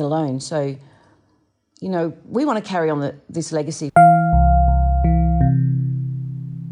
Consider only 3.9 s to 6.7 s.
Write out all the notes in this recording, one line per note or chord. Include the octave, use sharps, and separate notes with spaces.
E3 F5
C2
C2
E3
C3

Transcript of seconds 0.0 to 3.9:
alone. So, you know, we want to carry on the, this legacy